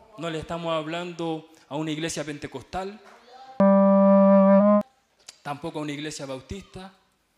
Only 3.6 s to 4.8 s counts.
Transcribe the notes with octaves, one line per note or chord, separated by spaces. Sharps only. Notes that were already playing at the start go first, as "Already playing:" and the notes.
Already playing: G3
G#3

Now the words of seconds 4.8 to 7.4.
tampoco a una iglesia bautista,